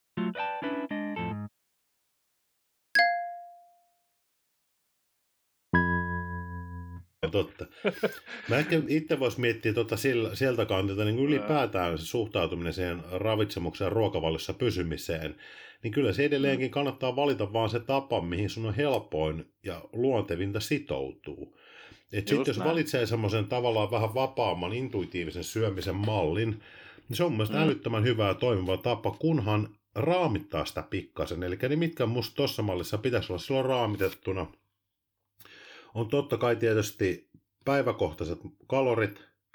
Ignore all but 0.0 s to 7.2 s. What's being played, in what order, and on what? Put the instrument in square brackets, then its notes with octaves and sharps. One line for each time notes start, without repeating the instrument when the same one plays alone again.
[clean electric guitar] F#3 A3 F4 F#4
B4 D5 D#5 G5 A5
C#4 D4 E4 B4
G#3 D4 D#5
F2 A2 F3 A4
G#2
[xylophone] F5 G#6
[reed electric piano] F2 B5 G#6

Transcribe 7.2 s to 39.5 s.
on totta. Mä ehkä itse voisi miettiä tota sillä, sieltä kantilta niin ylipäätään se suhtautuminen siihen ravitsemukseen ja ruokavaliossa pysymiseen niin kyllä se edelleenkin kannattaa valita vaan se tapa, mihin sun on helpoin ja luontevinta sitoutuu. Et sitten jos näin. valitsee semmoisen tavallaan vähän vapaamman intuitiivisen syömisen mallin, niin se on mielestäni mm. älyttömän hyvä ja toimiva tapa, kunhan raamittaa sitä pikkasen. Eli niin mitkä musta tuossa mallissa pitäisi olla silloin raamitettuna, on totta kai tietysti päiväkohtaiset kalorit,